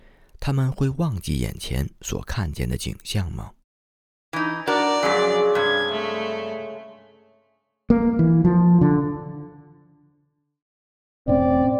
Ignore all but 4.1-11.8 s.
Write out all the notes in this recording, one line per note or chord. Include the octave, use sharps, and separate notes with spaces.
E3 D#4
D4 F#4 A#4 D5
F2 C#3 F#3 G#3
G2 C3 G#6
A3
A#3
E3
F3
D3
E1 A2 C4 C#4 D5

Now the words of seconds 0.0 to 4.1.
他们会忘记眼前所看见的景象吗？